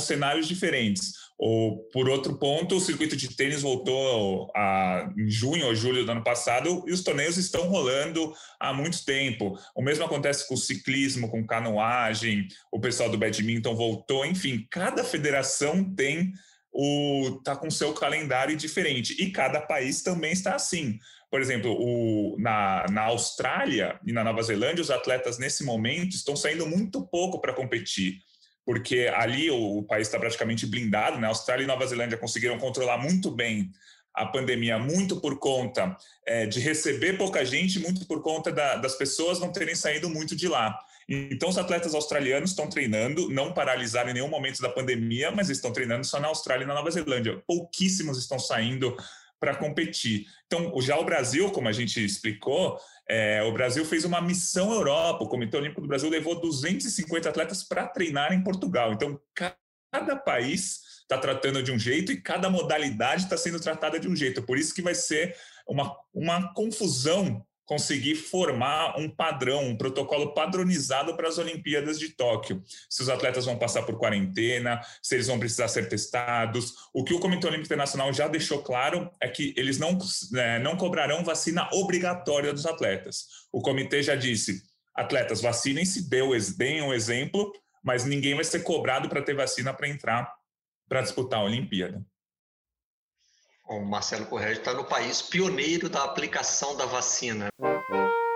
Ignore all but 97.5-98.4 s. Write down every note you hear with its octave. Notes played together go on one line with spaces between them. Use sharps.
C3 D#3 G3 C5
G2 G3 A#4